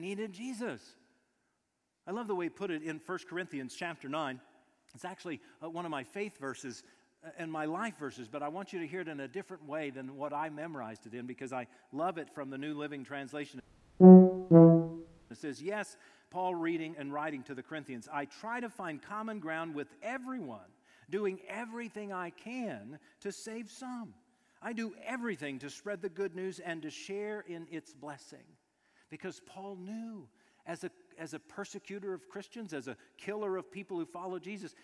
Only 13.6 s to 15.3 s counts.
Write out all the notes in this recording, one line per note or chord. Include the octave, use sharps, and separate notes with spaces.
F#3
E3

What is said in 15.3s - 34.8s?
It says, Yes, Paul reading and writing to the Corinthians, I try to find common ground with everyone, doing everything I can to save some. I do everything to spread the good news and to share in its blessing. Because Paul knew as a, as a persecutor of Christians, as a killer of people who follow Jesus,